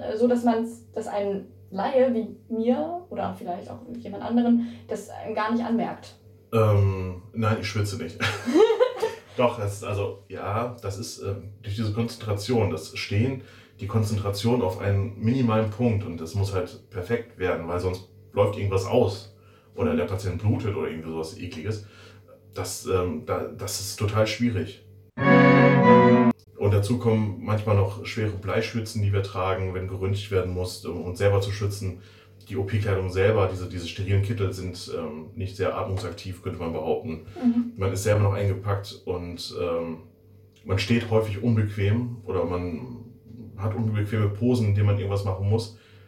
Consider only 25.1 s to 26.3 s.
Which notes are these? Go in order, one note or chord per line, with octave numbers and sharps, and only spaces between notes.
C#3 F#3 B3 C#5
B2 A#3 B4